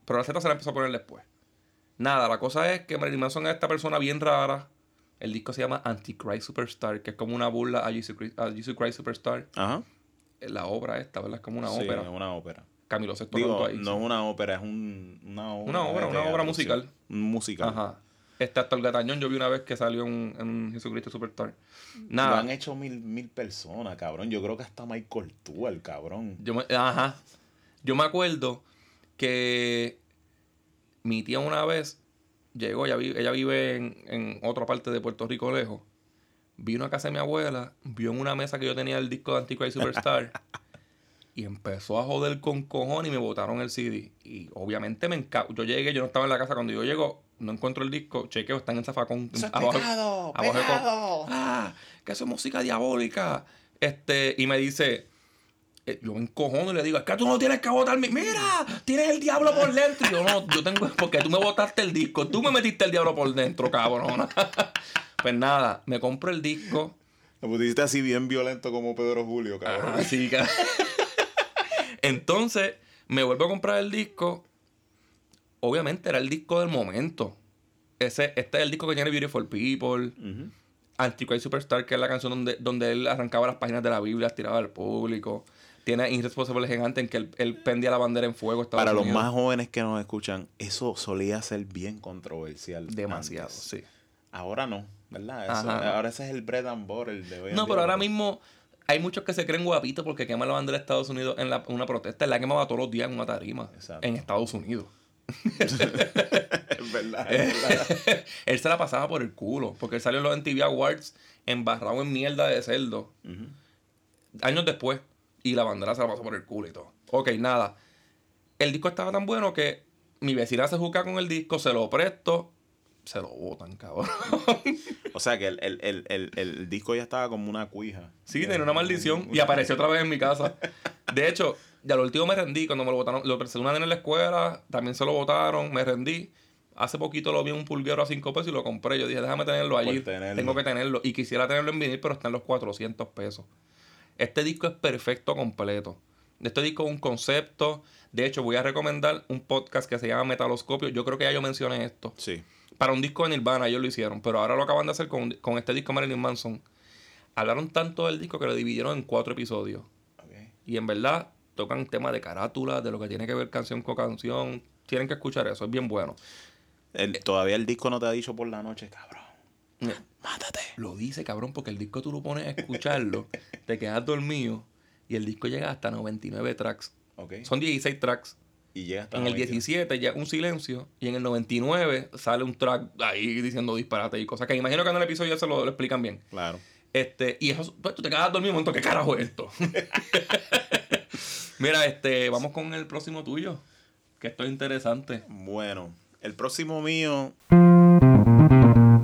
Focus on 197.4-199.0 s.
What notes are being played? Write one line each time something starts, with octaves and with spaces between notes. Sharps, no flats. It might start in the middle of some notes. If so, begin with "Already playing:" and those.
F3
C3
G#2
A#2
D#3
C3
A#2
A#2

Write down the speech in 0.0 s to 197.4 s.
Pero la Z se la empezó a poner después. Nada, la cosa es que Marilyn Manson es esta persona bien rara. El disco se llama Antichrist Superstar, que es como una burla a Jesus Christ, a Jesus Christ Superstar. Ajá. La obra esta, ¿verdad? Es como una Sí, ópera. es una ópera. Camilo VI Digo, ahí. no es una ópera, es un, una obra. Una obra, una obra musical. musical. Ajá. Este hasta el gatañón yo vi una vez que salió en, en Jesucristo Superstar. Lo Nada. han hecho mil, mil personas, cabrón. Yo creo que hasta Michael el cabrón. Yo me, ajá. Yo me acuerdo que mi tía una vez llegó, ella vive, ella vive en, en otra parte de Puerto Rico lejos. Vino a casa de mi abuela, vio en una mesa que yo tenía el disco de Antichrist Superstar y empezó a joder con cojones y me botaron el CD. Y obviamente me enca... Yo llegué, yo no estaba en la casa. Cuando yo llego, no encuentro el disco, chequeo, está en el zafacón. Abajo- abajo ah, que eso es música diabólica. Este, y me dice, eh, yo me encojono y le digo, es que tú no tienes que votar mi. Mira, tienes el diablo por dentro. Y yo no, yo tengo, porque tú me votaste el disco, tú me metiste el diablo por dentro, cabrón. pues nada, me compro el disco. Lo pusiste así bien violento como Pedro Julio, cabrón. Así que. Entonces, me vuelvo a comprar el disco. Obviamente era el disco del momento. Ese, este es el disco que tiene Beautiful People. Ujú. Antichrist Superstar, que es la canción donde, donde él arrancaba las páginas de la Biblia, tiraba al público. Tiene Irresponsible Gigante, en que él, él pendía la bandera en fuego. Estados Para los más jóvenes que nos escuchan, eso solía ser bien controversial. Demasiado, antes. sí. Ahora no, ¿verdad? Eso- ahora ese es el bread and butter de hoy No, pero ahora mismo hay muchos que se creen guapitos porque queman la bandera de Estados Unidos en la- una protesta. Él la quemaba todos los días en una tarima. Exacto. En Estados Unidos. Es verdad, es verdad. él se la pasaba por el culo. Porque él salió en los MTV Awards embarrado en mierda de cerdo. Años después. Y la bandera se la pasó por el culo y todo. Ok, nada. El disco estaba tan bueno que mi vecina se juzga con el disco, se lo presto, se lo botan, cabrón. O sea que el, el, el, el, el disco ya estaba como una cuija. Sí, tenía una maldición y apareció otra vez en mi casa. De hecho, ya lo último me rendí cuando me lo botaron. Lo presenté una vez en la escuela, también se lo botaron, me rendí. Hace poquito lo vi en un pulguero a 5 pesos y lo compré. Yo dije, déjame tenerlo allí. tenerlo. Tengo que tenerlo. Y quisiera tenerlo en vinil, pero está en los 400 pesos. Este disco es perfecto completo. Este disco es un concepto. De hecho, voy a recomendar un podcast que se llama Metaloscopio. Yo creo que ya yo mencioné esto. Sí. Para un disco de Nirvana ellos lo hicieron, pero ahora lo acaban de hacer con, con este disco Marilyn Manson. Hablaron tanto del disco que lo dividieron en cuatro episodios. Y en verdad tocan temas de carátula, de lo que tiene que ver canción con canción. Tienen que escuchar eso, es bien bueno. El- todavía el disco no te ha dicho por la noche, cabrón. Mátate. Lo dice, cabrón, porque el disco tú lo pones a escucharlo, te quedas dormido y el disco llega hasta 99 tracks. Son 16 tracks. Y llega hasta En el 90. 17 ya un silencio y en el 99 sale un track ahí diciendo disparate y cosas que imagino que en el episodio ya se lo, lo explican bien. Claro. Este, y eso, pues tú te quedas dormido un momento, ¿qué carajo es esto? Mira, este, vamos con el próximo tuyo. Que esto es interesante. Bueno, el próximo mío